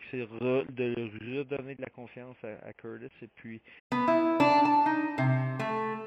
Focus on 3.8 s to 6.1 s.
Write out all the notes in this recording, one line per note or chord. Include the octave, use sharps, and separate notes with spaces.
B3
E4
D4
A5
D#4
C3
A3